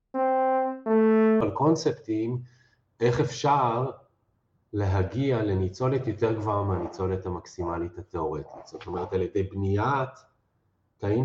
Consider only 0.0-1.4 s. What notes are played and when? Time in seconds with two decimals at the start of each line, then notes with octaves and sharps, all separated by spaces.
0.14 C4
0.86 A3